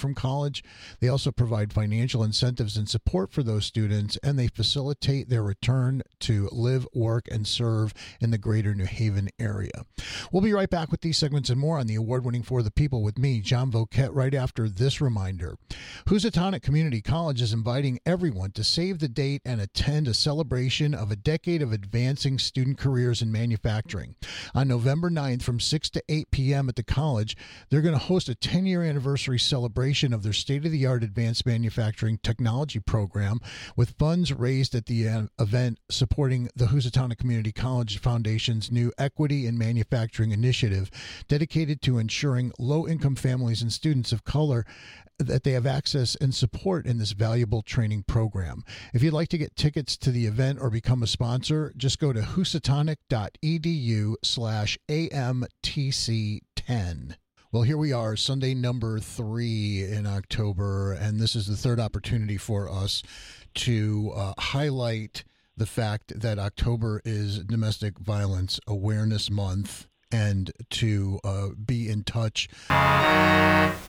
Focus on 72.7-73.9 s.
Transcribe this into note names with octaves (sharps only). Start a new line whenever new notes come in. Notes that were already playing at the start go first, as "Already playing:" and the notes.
Already playing: F2 C#3 G#3
F#2 D#3 F#3 A#5